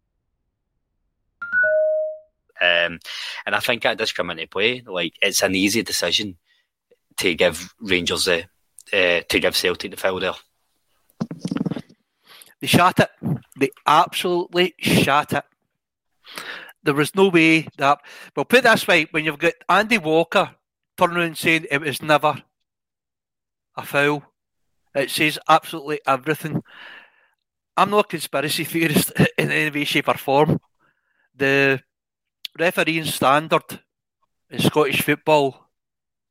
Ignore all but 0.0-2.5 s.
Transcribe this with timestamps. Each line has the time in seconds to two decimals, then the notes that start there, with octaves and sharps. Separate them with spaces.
1.42 F6
1.53 F#6
1.63 D#5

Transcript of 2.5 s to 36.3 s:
Um, and I think that does come into play. Like it's an easy decision to give Rangers the uh, to give Celtic the foul there. They shot it. They absolutely shot it. There was no way that. Well, put it this way: when you've got Andy Walker turning around saying it was never a foul, it says absolutely everything. I'm not a conspiracy theorist in any way, shape, or form. The refereeing standard in Scottish football